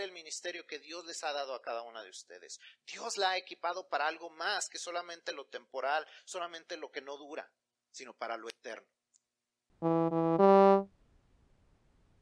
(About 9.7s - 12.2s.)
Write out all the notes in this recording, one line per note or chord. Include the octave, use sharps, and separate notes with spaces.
E3
E3
G3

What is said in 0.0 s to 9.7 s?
el ministerio que Dios les ha dado a cada una de ustedes. Dios la ha equipado para algo más que solamente lo temporal, solamente lo que no dura, sino para lo eterno.